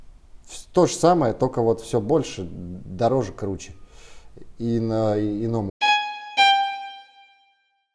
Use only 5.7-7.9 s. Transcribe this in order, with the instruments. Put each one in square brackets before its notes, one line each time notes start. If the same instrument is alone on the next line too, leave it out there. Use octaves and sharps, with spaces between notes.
[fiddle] G#5
G5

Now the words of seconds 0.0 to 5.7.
То же самое, только вот все больше, дороже, круче. И на ином